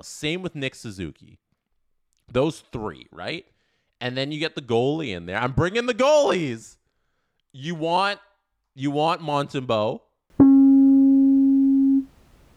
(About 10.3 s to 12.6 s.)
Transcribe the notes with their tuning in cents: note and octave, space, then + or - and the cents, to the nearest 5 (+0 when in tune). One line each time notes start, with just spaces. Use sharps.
C#4 -35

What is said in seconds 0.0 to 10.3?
Same with Nick Suzuki. Those three, right? And then you get the goalie in there. I'm bringing the goalies. You want you want Montembeault